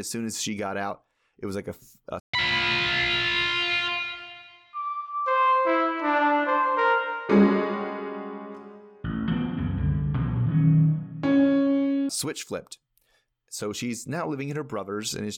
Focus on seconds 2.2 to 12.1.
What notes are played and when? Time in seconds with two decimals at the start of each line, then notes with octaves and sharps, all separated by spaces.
2.35 F4 B5
4.74 D6
5.27 C5
5.66 E4
6.02 D4
6.47 C5
6.77 A#4
7.29 G3 G#3 C#4 F#4 G#4
9.04 A1
9.31 F3 B3 C4
9.57 C#2 F#2 C#3 C4
9.77 C2 D3
10.18 A#2 E3 F#3 A#3
10.47 D#3 F#3 C#4
11.23 C#4